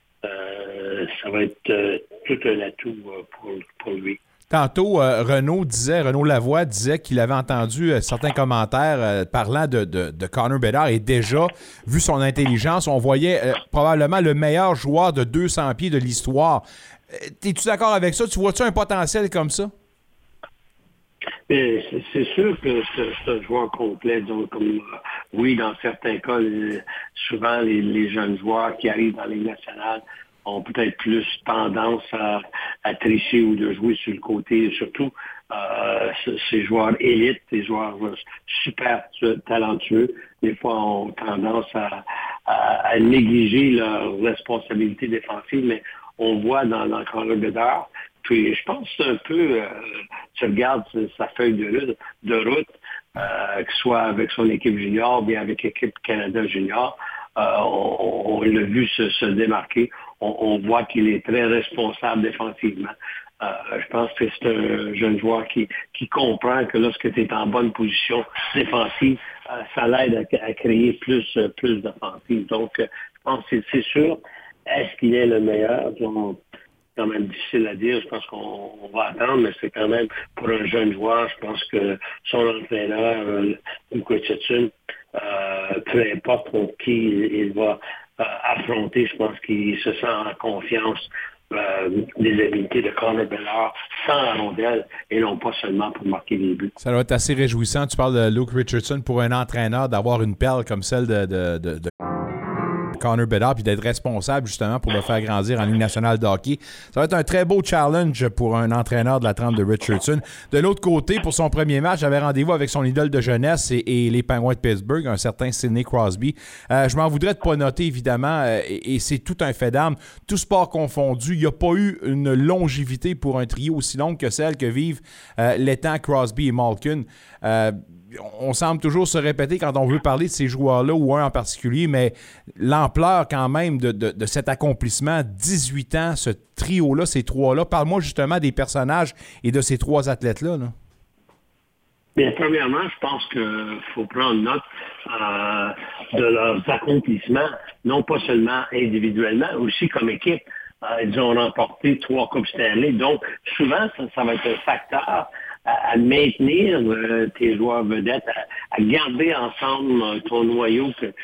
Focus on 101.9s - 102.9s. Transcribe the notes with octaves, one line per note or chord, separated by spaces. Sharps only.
F2 D3 E3 G3 A3
F#4 F5
C#3 E3 F#3 G#3 A3
F3 G3 G#3 D#4 E4 A4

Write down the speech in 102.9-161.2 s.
Connor Bedard puis d'être responsable justement pour le faire grandir en Ligue nationale de hockey. Ça va être un très beau challenge pour un entraîneur de la trempe de Richardson. De l'autre côté, pour son premier match, j'avais rendez-vous avec son idole de jeunesse et, les Penguins de Pittsburgh, un certain Sidney Crosby. Euh, je m'en voudrais de pas noter, évidemment, euh, et, et c'est tout un fait d'armes. Tout sport confondu, il n'y a pas eu une longévité pour un trio aussi longue que celle que vivent euh, l'étang Crosby et Malkin. Euh, on semble toujours se répéter quand on veut parler de ces joueurs-là ou un en particulier, mais l'ampleur quand même de, de, cet accomplissement, 18 ans, ce trio-là, ces trois-là, parle-moi justement des personnages et de ces trois athlètes-là. Là. Premièrement, je pense qu'il faut prendre note euh, de leurs accomplissements, non pas seulement individuellement, aussi comme équipe. Euh, ils ont remporté trois Coupes Stanley. Donc, souvent, ça, ça va être un facteur à, à maintenir euh, tes joueurs vedettes, à, à, garder ensemble euh, ton noyau que,